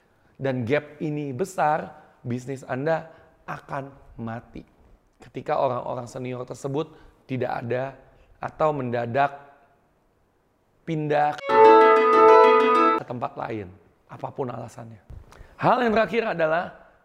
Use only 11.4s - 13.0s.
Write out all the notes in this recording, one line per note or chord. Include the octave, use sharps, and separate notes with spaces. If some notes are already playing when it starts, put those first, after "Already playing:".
Already playing: C#5
B3 A4
E4
B3
B3
E4 A4
B4
B3
B3
E4